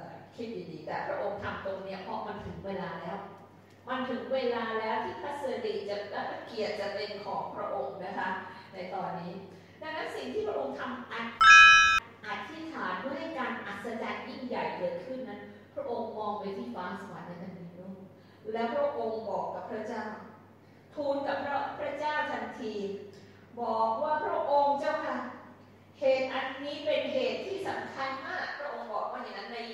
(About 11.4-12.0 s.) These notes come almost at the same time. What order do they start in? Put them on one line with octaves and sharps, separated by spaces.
E6 G6 G#6 D#7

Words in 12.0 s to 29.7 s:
อธิษฐานเพื่อให้การอัศจรรย์ยิ่งใหญ่เกิดขึ้นนั้นพระองค์มองไปที่ฟ้าสวรรค์ในทันทีนู้แล้วพระองค์บอกกับพระเจ้าทูลกับพระพระเจ้าทันทีบอกว่าพระองค์เจ้าค่ะเหตุอันนี้เป็นเหตุที่สำคัญมากพระองค์บอกว่าอย่างนั้นใน